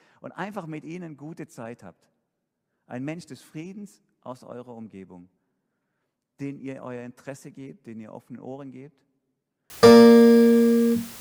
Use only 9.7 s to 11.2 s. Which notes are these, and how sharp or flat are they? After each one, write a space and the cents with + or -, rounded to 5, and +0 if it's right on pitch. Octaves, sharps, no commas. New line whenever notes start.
A#3 +0 D5 +0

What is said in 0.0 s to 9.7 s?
Und einfach mit ihnen gute Zeit habt. Ein Mensch des Friedens aus eurer Umgebung, den ihr euer Interesse gebt, den ihr offene Ohren gebt,